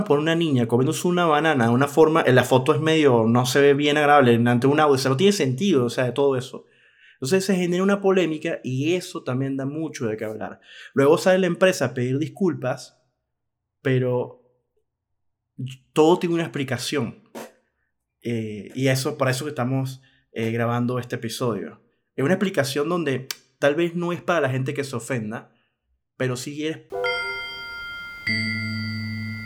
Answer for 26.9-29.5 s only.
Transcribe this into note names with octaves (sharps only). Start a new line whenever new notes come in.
G4 B4 F5
A#5 F6 C7
G#2 A3 B6 C7